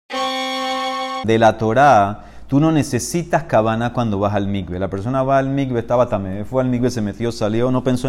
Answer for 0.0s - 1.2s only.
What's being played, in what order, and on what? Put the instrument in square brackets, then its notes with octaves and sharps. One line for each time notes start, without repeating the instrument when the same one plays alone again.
[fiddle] C4 C#6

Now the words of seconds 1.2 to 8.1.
De la Torá, tú no necesitas cabana cuando vas al migbe. La persona va al migbe, estaba también, fue al migbe, se metió, salió, no pensó